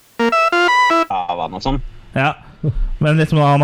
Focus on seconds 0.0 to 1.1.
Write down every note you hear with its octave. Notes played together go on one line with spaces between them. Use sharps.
A#3
E5
F4
B5
E4